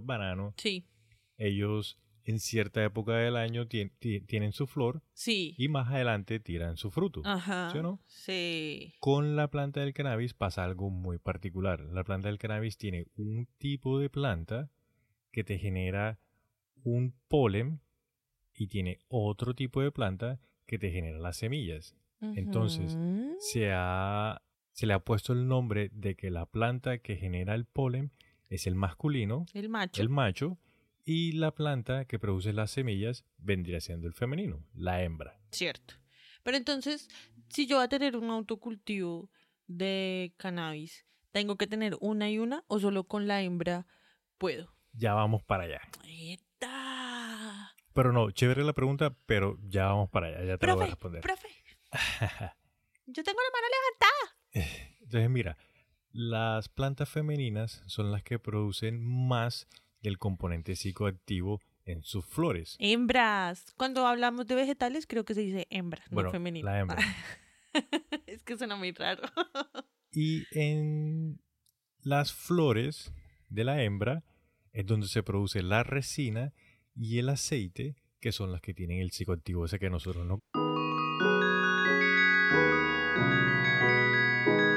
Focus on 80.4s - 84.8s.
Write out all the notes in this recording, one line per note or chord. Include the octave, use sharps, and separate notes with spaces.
D#3 B3 G#4 D#6
C#6
C#6
D#6
F#3 B3 G#4 F#6
G#6
F#6
G#6
F#3 C#4 G#4 B6
G#6 C#7
B6
G#6 C#7
G#6
D#2 D#3 B3 G#4 B4 F#6
D#6
C#2 B2 F#3 G#6
G#6
B6
G#6 C#7
B2 G#3 B3 F#4 B6
C#7
B6
G#6
D#3 G#3 B3 D#4 G#4
G#6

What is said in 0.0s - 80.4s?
banano, Sí. ellos en cierta época del año tien- ti- tienen su flor Sí. y más adelante tiran su fruto. Ajá. ¿Sí o no? Sí. Con la planta del cannabis pasa algo muy particular. La planta del cannabis tiene un tipo de planta que te genera un polen y tiene otro tipo de planta que te genera las semillas. Entonces. Se, ha, se le ha puesto el nombre de que la planta que genera el polen es el masculino, El macho. el macho, y la planta que produce las semillas vendría siendo el femenino, la hembra. Cierto. Pero entonces, si yo voy a tener un autocultivo de cannabis, ¿tengo que tener una y una o solo con la hembra puedo? Ya vamos para allá. ¡Eta! Pero no, chévere la pregunta, pero ya vamos para allá, ya te lo voy a Profe, responder. profe. Yo tengo la mano levantada. Entonces, mira, las plantas femeninas son las que producen más del componente psicoactivo en sus flores. Hembras. Cuando hablamos de vegetales, creo que se dice hembra, Bueno, no femenino. la hembra. es que suena muy raro. Y en las flores de la hembra es donde se produce la resina y el aceite, que son las que tienen el psicoactivo ese que a nosotros nos